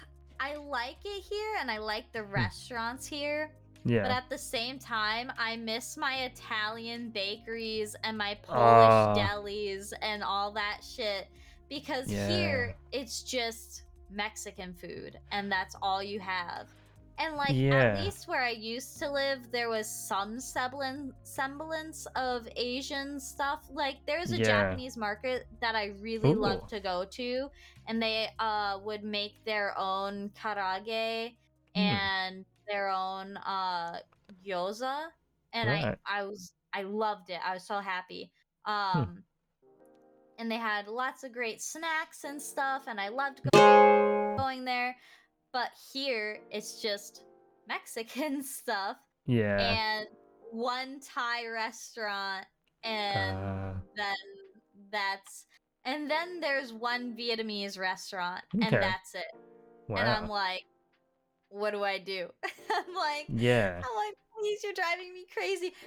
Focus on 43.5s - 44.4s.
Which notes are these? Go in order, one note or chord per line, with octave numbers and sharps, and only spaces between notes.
G#3 C5 C#5